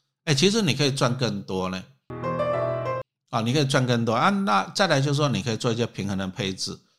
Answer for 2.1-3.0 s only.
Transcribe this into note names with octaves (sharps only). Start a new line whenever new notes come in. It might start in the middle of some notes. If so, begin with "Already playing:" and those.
Already playing: E2 B2
E2 C5
D5
B2 E5
C5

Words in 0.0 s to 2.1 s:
哎，其实你可以赚更多呢，